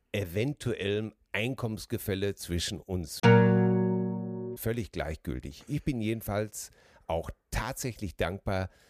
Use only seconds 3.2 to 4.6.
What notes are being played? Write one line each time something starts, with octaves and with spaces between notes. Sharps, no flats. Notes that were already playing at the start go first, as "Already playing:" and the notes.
A#2 F#3 A#4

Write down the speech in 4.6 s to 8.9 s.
Völlig gleichgültig. Ich bin jedenfalls auch tatsächlich dankbar,